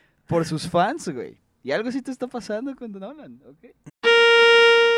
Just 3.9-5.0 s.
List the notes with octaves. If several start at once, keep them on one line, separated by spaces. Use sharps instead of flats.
A#4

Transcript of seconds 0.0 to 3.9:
por sus fans, güey. Y algo sí te está pasando con Nolan, ¿ok?